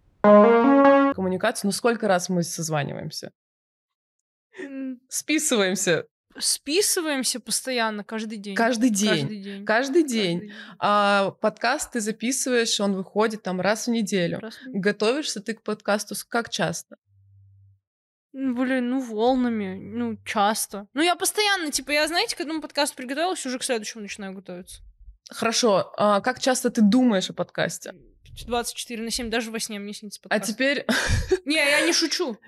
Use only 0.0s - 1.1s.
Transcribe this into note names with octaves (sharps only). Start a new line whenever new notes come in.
G#3
A#3
C#4
C#4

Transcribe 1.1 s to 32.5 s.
коммуникацию. Ну, сколько раз мы созваниваемся? Списываемся Списываемся постоянно, каждый день. каждый день. Каждый день. Каждый день. Каждый А подкаст ты записываешь, он выходит там раз в неделю. Раз в Готовишься ты к подкасту как часто? Блин, ну волнами, ну часто. Ну я постоянно, типа, я, знаете, к одному подкасту приготовилась, уже к следующему начинаю готовиться. Хорошо. А как часто ты думаешь о подкасте? 24 на 7, даже во сне мне снится А подкаст. теперь Не, я не шучу,